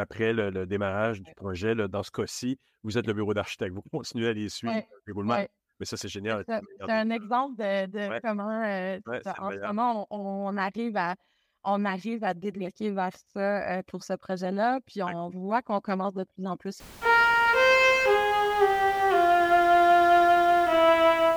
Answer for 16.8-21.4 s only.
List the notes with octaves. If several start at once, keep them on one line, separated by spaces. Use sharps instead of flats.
A#4
C5
G#4
G4
F4
E4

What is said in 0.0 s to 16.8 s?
après le, démarrage du projet, dans ce cas-ci, vous êtes le bureau d'architecte, vous continuez à les suivre. Mais ça, c'est génial. C'est un exemple de, comment, euh, en ce moment, on, arrive à on arrive à débloquer vers ça euh, pour ce projet-là, puis on voit qu'on commence de plus en plus